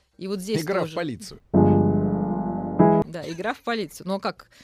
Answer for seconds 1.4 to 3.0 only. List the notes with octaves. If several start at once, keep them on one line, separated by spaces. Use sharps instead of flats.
G1 G2 F3 G#3
E3 G#3 E4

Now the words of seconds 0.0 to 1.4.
И вот здесь Игра в тоже- полицию.